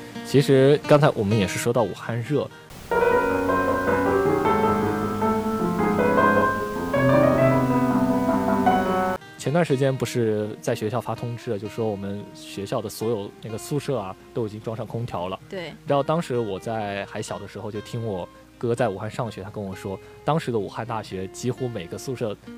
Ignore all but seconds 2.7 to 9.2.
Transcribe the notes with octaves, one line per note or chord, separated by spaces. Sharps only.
F#3 A#4
B4
F#2 A#4
F#2
F#3 C5
F#2 C5
F#2 B4
F#3 G4
D#3 G#4
G#2 A4
G#2 A4
G#2
G#2
A3 A4
A3
F3
G#2 G#4
C#4 B4
G#2 C5
G#3 C5
G#3
F2
C3 C#5
D#3 D5
D#5
C3
E5
B3
B3
G2
B3
G2
G2
F#3 F#5
F#3